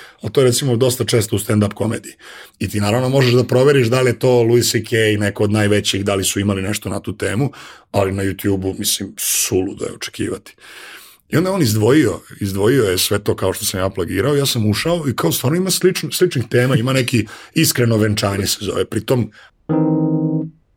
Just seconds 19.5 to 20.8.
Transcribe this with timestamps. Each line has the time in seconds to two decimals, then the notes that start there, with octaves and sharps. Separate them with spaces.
19.69 D#3 E3 C4 D#4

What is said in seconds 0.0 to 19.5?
ali to je recimo dosta često u stand-up komediji. I ti naravno možeš da proveriš da li je to Louis C.K. neko od najvećih, da li su imali nešto na tu temu, ali na YouTube-u, mislim, suludo je očekivati. I onda on izdvojio, izdvojio je sve to kao što sam ja plagirao, ja sam ušao i kao stvarno ima slično, sličnih tema, ima neki iskreno venčanje se zove, pritom